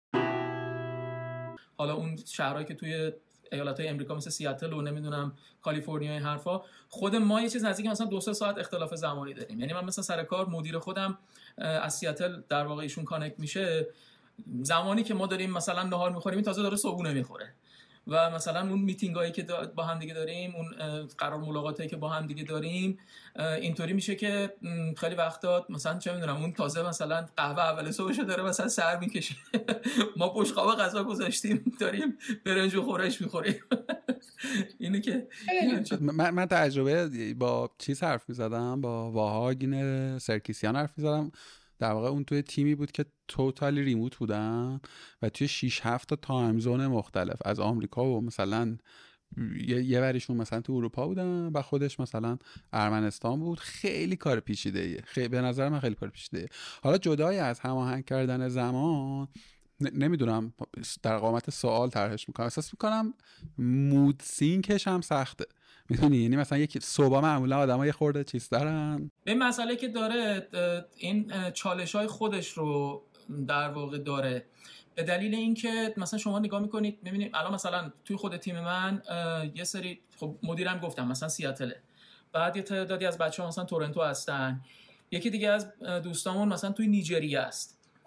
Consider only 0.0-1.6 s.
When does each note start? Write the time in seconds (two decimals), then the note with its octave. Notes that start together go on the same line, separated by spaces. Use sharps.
0.14 B2 E4 F#4 G4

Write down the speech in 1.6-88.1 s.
حالا اون شهرهایی که توی ایالت های امریکا مثل سیاتل و نمی‌دونم کالیفرنیا این حرفا خود ما یه چیز نزدیک مثلا دو سه ساعت اختلاف زمانی داریم. یعنی من مثلا سر کار مدیر خودم از سیاتل در واقع ایشون connect میشه. زمانی که ما داریم مثلا نهار می‌خوریم تازه داره صبحونه می‌خوره. و مثلا اون میتینگ هایی که با هم دیگه داریم اون قرار ملاقاتی که با هم دیگه داریم اینطوری میشه که خیلی وقتا مثلا چه می‌دونم اون تازه مثلا قهوه اول صبحش داره مثلا سر می‌کشه. ما بشقاب غذا گذاشتیم داریم برنج و خورش می‌خوریم. اینه که من, من تجربه با چیز حرف می‌زدم؟ با واهاگین سرکیسیان حرف می‌زدم. در واقع اون توی تیمی بود که totally remote بودن و توی 6 7 تا time zone مختلف. از آمریکا و مثلا یه وریشون مثلا تو اروپا بودن و خودش مثلا ارمنستان بود. خیلی کار پیچیده ایه خیلی به نظر من خیلی کار پیچیده ایه. حالا جدای از هماهنگ کردن زمان نمی‌دونم در قامت سوال طرحش می‌کنم. احساس می‌کنم mood sync ش هم سخته. می‌دونی؟ یعنی مثلا یک صبح معمولا آدم یه خورده چیز دارن به مسئله که داره این چالش های خودش رو در واقع داره. به دلیل اینکه مثلا شما نگاه می‌کنید می‌بینید الان مثلا توی خود تیم من یه سری خب مدیرم گفتم مثلا سیاتله. بعد یه تعدادی از بچه ها مثلا تورنتو هستن. یکی دیگه از دوستامون مثلا توی نیجریه است.